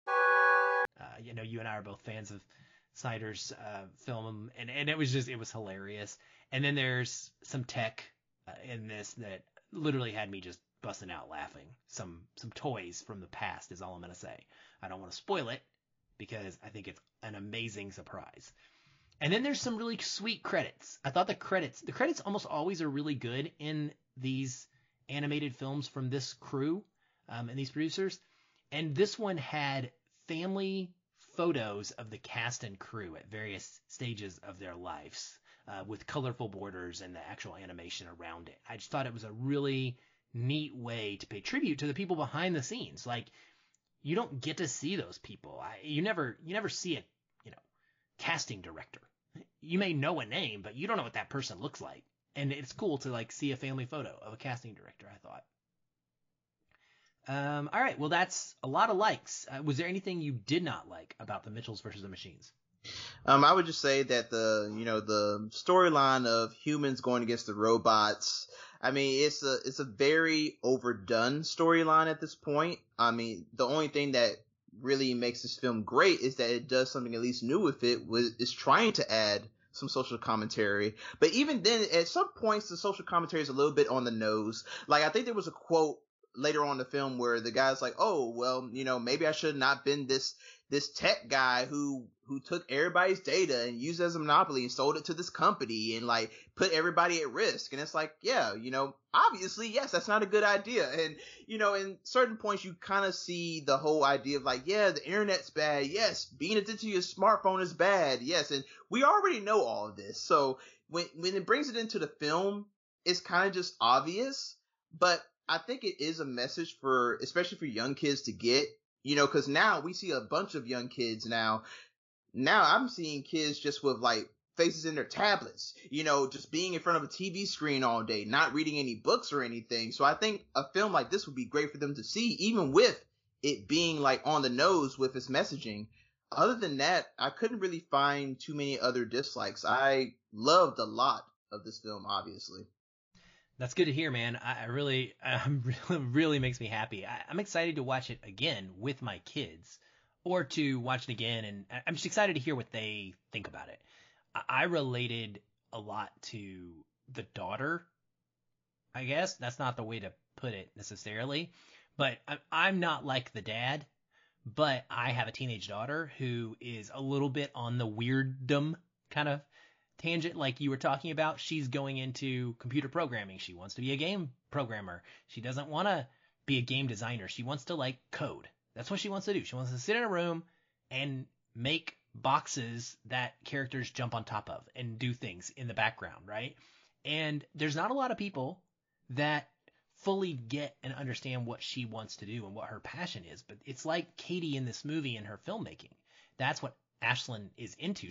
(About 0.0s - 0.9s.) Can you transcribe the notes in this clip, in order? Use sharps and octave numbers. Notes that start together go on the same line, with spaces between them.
G4 B4 C#5 G#5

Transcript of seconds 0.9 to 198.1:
Uh, you know, you and I are both fans of Snyder's uh, film, and and it was just it was hilarious. And then there's some tech uh, in this that literally had me just busting out laughing. Some some toys from the past is all I'm gonna say. I don't want to spoil it because I think it's an amazing surprise. And then there's some really sweet credits. I thought the credits, the credits almost always are really good in these animated films from this crew um, and these producers. And this one had family photos of the cast and crew at various stages of their lives uh, with colorful borders and the actual animation around it. I just thought it was a really neat way to pay tribute to the people behind the scenes. Like you don't get to see those people. I, you never you never see a you know casting director. You may know a name, but you don't know what that person looks like. And it's cool to like see a family photo of a casting director. I thought. Um, all right, well that's a lot of likes. Uh, was there anything you did not like about the Mitchells versus the Machines? Um, I would just say that the you know the storyline of humans going against the robots I mean, it's a it's a very overdone storyline at this point. I mean, the only thing that really makes this film great is that it does something at least new with it. Was is trying to add some social commentary, but even then, at some points, the social commentary is a little bit on the nose. Like I think there was a quote later on in the film where the guy's like, "Oh, well, you know, maybe I should have not been this this tech guy who who took everybody's data and used as a monopoly and sold it to this company and like put everybody at risk. And it's like, yeah, you know, obviously, yes, that's not a good idea. And you know, in certain points, you kind of see the whole idea of like, yeah, the internet's bad. Yes, being addicted to your smartphone is bad. Yes, and we already know all of this. So when when it brings it into the film, it's kind of just obvious, but I think it is a message for, especially for young kids to get you know, cause now we see a bunch of young kids now. Now I'm seeing kids just with like faces in their tablets, you know, just being in front of a TV screen all day, not reading any books or anything. So I think a film like this would be great for them to see, even with it being like on the nose with its messaging. Other than that, I couldn't really find too many other dislikes. I loved a lot of this film, obviously. That's good to hear, man. I, really, um, really, really makes me happy. I, I'm excited to watch it again with my kids, or to watch it again, and I'm just excited to hear what they think about it. I, I related a lot to the daughter. I guess that's not the way to put it necessarily, but I, I'm not like the dad. But I have a teenage daughter who is a little bit on the weirdum kind of tangent like you were talking about. She's going into computer programming. She wants to be a game programmer. She doesn't want to be a game designer. She wants to like code. That's what she wants to do. She wants to sit in a room and make boxes that characters jump on top of and do things in the background, right? And there's not a lot of people that fully get and understand what she wants to do and what her passion is. But it's like Katie in this movie and her filmmaking. That's what Ashlyn is into.